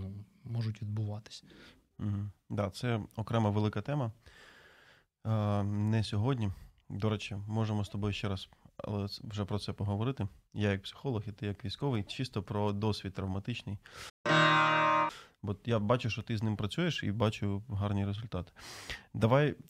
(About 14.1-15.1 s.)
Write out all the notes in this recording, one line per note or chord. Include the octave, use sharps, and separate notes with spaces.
A#2 D#3